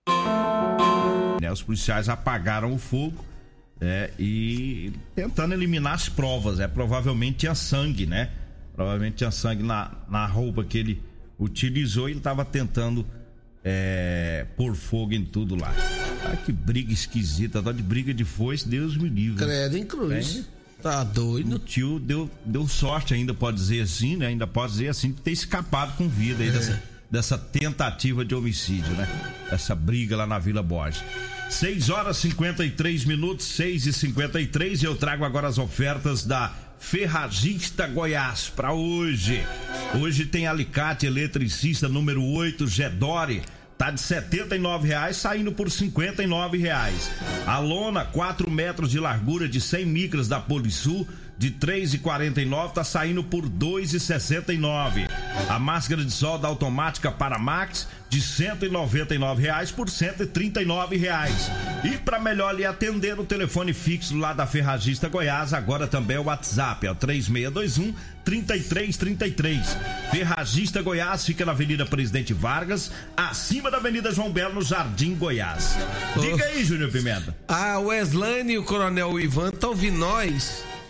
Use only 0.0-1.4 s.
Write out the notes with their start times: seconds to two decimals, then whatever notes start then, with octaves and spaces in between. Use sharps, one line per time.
0.07 F3 C4 F4 A#4
0.25 A3
0.43 A3
0.61 F#3
0.79 F3 F#3 C4 F4 A#4
1.02 F#3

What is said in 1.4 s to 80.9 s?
né? Os policiais apagaram o fogo é, e tentando eliminar as provas, é provavelmente tinha sangue, né? Provavelmente tinha sangue na, na roupa que ele utilizou e ele estava tentando é, pôr fogo em tudo lá. Ah, que briga esquisita, tá de briga de foice, Deus me livre. Credo em cruz. É. Tá O doido? tio deu, deu sorte ainda, pode dizer assim, né? Ainda pode dizer assim, de ter escapado com vida aí dessa, dessa tentativa de homicídio, né? Essa briga lá na Vila Borges. 6 horas 53 minutos, 6 e 53 e eu trago agora as ofertas da Ferragista Goiás para hoje. Hoje tem alicate eletricista número 8 Gedore. Tá de R$ reais saindo por R$ reais. A lona 4 metros de largura de 100 micras da Polisul de 3,49 tá saindo por 2,69. A máscara de solda automática Paramax de 199 reais por 139 reais. E para melhor lhe atender o telefone fixo lá da Ferragista Goiás, agora também é o WhatsApp, é o 3621 3333. Ferragista Goiás fica na Avenida Presidente Vargas, acima da Avenida João Belo, no Jardim Goiás. Diga aí, Júnior Pimenta. A Weslane e o Coronel Ivan estão ouvindo nós.